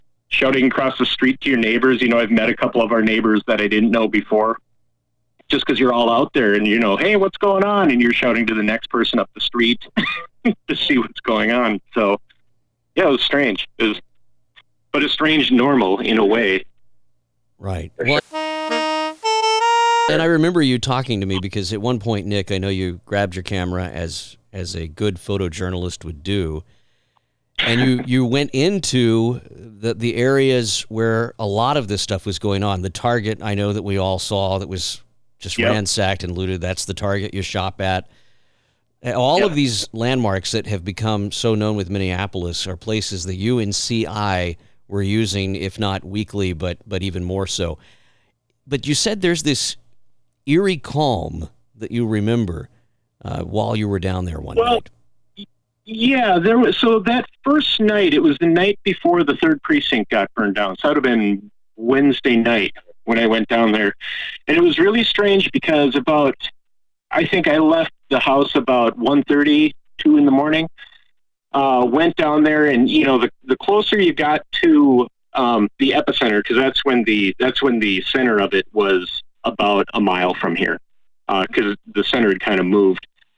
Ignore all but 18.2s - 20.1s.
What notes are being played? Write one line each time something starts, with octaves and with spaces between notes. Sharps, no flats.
D#4
A#3 D#4
A4
A4
A#4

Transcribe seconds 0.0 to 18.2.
shouting across the street to your neighbors. You know, I've met a couple of our neighbors that I didn't know before, just because you're all out there and you know, hey, what's going on? And you're shouting to the next person up the street to see what's going on. So, yeah, it was strange. It was but a strange normal in a way. Right. well, sure.